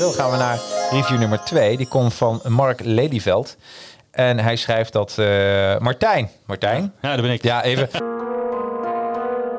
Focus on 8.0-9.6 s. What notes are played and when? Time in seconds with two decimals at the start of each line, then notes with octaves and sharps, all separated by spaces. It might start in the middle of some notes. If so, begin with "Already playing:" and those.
Already playing: A#3 F4 G#4
8.19 B3
8.52 G#3
8.83 F4
9.14 B3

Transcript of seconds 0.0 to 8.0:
Dan gaan we naar review nummer twee. Die komt van Mark Lelyveld. En hij schrijft dat eh, Martijn, Martijn, Ja, daar ben ik. Ja, even.